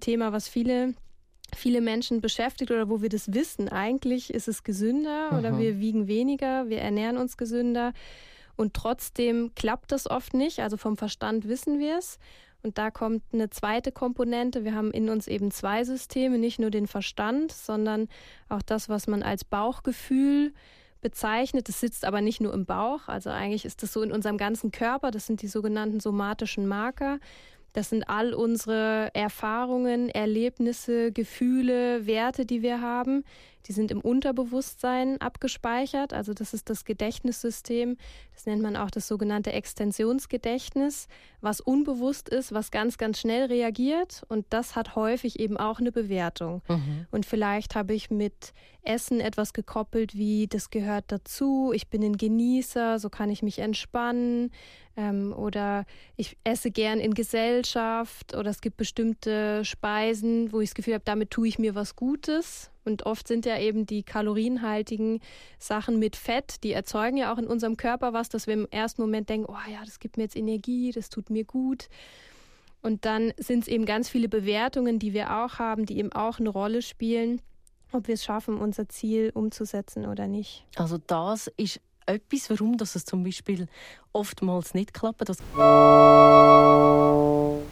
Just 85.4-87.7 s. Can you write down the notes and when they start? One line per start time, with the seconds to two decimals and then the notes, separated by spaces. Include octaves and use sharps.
85.57 D3 E5 C#6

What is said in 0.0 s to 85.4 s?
Thema, was viele viele Menschen beschäftigt oder wo wir das wissen. Eigentlich ist es gesünder Aha. oder wir wiegen weniger, wir ernähren uns gesünder. Und trotzdem klappt das oft nicht. Also vom Verstand wissen wir es. Und da kommt eine zweite Komponente. Wir haben in uns eben zwei Systeme, nicht nur den Verstand, sondern auch das, was man als Bauchgefühl bezeichnet. Das sitzt aber nicht nur im Bauch. Also eigentlich ist das so in unserem ganzen Körper. Das sind die sogenannten somatischen Marker. Das sind all unsere Erfahrungen, Erlebnisse, Gefühle, Werte, die wir haben. Die sind im Unterbewusstsein abgespeichert. Also das ist das Gedächtnissystem. Das nennt man auch das sogenannte Extensionsgedächtnis, was unbewusst ist, was ganz, ganz schnell reagiert. Und das hat häufig eben auch eine Bewertung. Mhm. Und vielleicht habe ich mit Essen etwas gekoppelt, wie das gehört dazu. Ich bin ein Genießer, so kann ich mich entspannen. Ähm, oder ich esse gern in Gesellschaft. Oder es gibt bestimmte Speisen, wo ich das Gefühl habe, damit tue ich mir was Gutes und oft sind ja eben die kalorienhaltigen Sachen mit Fett, die erzeugen ja auch in unserem Körper was, dass wir im ersten Moment denken, oh ja, das gibt mir jetzt Energie, das tut mir gut. Und dann sind es eben ganz viele Bewertungen, die wir auch haben, die eben auch eine Rolle spielen, ob wir es schaffen, unser Ziel umzusetzen oder nicht. Also das ist etwas, warum dass es zum Beispiel oftmals nicht klappt? Was